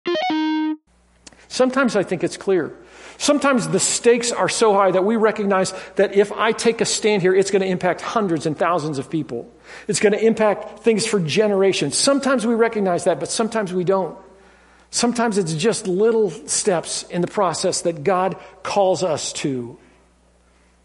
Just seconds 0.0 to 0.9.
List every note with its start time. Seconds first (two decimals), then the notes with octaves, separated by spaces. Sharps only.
0.07 F4
0.15 D#5
0.22 F#5
0.30 D#4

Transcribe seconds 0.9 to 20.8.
Sometimes I think it's clear. Sometimes the stakes are so high that we recognize that if I take a stand here, it's going to impact hundreds and thousands of people. It's going to impact things for generations. Sometimes we recognize that, but sometimes we don't. Sometimes it's just little steps in the process that God calls us to.